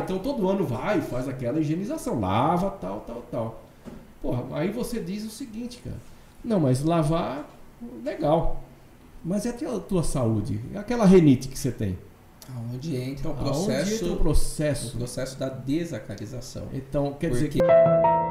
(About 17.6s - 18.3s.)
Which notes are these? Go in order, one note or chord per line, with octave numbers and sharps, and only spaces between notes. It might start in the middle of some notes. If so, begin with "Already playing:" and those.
Already playing: E3 C5
E5
E3 E5
A#5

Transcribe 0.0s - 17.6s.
Então todo ano vai, faz aquela higienização, lava, tal, tal, tal. Porra, aí você diz o seguinte, cara. Não, mas lavar, legal. Mas é a tua, tua saúde? É aquela renite que você tem? Aonde entra o processo, entra o processo? O processo da desacarização. Então, quer Porque dizer que...